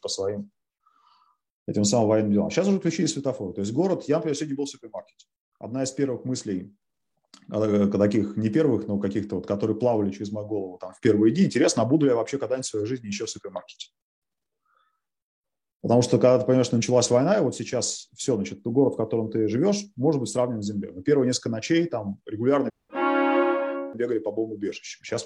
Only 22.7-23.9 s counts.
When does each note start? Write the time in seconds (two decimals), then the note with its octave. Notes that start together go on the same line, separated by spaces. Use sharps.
22.94 C#4 D#4 F4 C#5